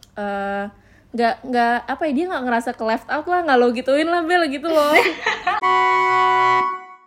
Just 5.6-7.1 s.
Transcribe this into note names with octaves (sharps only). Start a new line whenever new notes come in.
F#4 F#5 B5